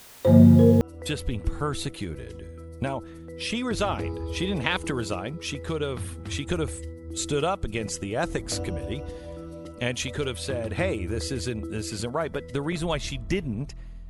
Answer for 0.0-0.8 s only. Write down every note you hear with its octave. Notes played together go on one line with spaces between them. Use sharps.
G2 D3 F3 A#3 C5
A#4